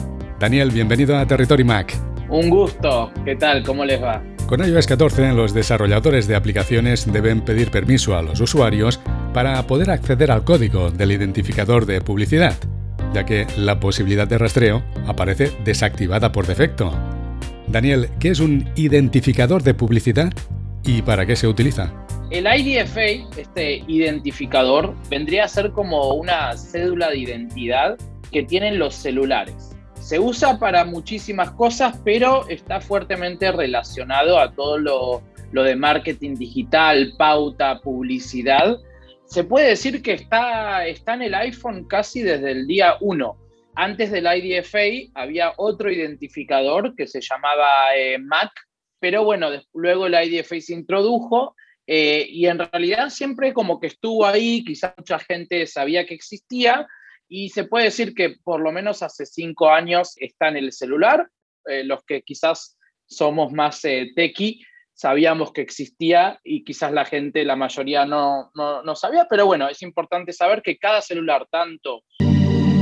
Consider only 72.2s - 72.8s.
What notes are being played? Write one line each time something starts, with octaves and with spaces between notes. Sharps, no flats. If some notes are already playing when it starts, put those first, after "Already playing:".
Already playing: F#2 D3 G3 A#3 A#5 B5
B5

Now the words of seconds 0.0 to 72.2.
Daniel, bienvenido a Territory Mac. Un gusto. ¿Qué tal? ¿Cómo les va? Con iOS 14, los desarrolladores de aplicaciones deben pedir permiso a los usuarios para poder acceder al código del identificador de publicidad, ya que la posibilidad de rastreo aparece desactivada por defecto. Daniel, ¿qué es un identificador de publicidad y para qué se utiliza? El IDFA, este identificador, vendría a ser como una cédula de identidad que tienen los celulares se usa para muchísimas cosas, pero está fuertemente relacionado a todo lo, de marketing digital, pauta, publicidad. Se puede decir que está, está en el iPhone casi desde el día 1. Antes del IDFA había otro identificador que se llamaba eh, MAC, pero bueno, luego el IDFA se introdujo eh, y en realidad siempre como que estuvo ahí, quizás mucha gente sabía que existía, y se puede decir que por lo menos hace cinco años está en el celular. Eh, los que quizás somos más eh, tequi sabíamos que existía y quizás la gente, la mayoría no, no, sabía, pero bueno, es importante saber que cada celular, tanto